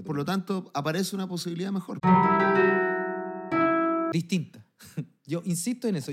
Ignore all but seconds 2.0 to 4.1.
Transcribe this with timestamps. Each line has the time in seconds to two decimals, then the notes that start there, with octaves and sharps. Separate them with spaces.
2.03 F#3 G3
2.23 E4
2.39 G4
2.55 F#4
3.52 E4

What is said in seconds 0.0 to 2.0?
Por lo tanto, aparece una posibilidad mejor.